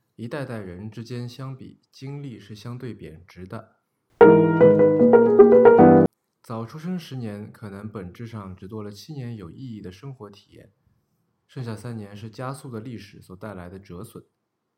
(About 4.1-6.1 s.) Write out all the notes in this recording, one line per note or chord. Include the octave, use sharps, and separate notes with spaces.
G#2 E3 A#4
G#2 D#3 B4
B4
A#2 B4
A#4
G#4
A#2 G4
B4
A#4
G2 E3 B3